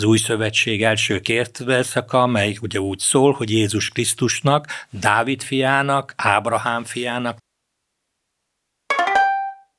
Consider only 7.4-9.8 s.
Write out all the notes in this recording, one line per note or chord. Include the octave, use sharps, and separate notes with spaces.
C#5
F4
G4
G5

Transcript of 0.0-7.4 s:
új szövetség első két verszaka, mely ugye úgy szól, hogy Jézus Krisztusnak, Dávid fiának, Ábrahám fiának